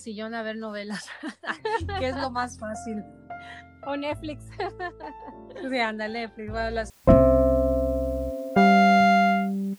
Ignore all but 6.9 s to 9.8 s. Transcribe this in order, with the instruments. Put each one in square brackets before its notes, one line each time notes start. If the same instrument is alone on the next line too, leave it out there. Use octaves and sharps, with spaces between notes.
[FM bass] C2 [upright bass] C4 C#4 [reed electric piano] C5 E5
[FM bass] G3 [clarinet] F5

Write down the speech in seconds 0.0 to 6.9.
sillón a ver novelas, que es lo más fácil. O Netflix. sí, anda, Netflix, bueno,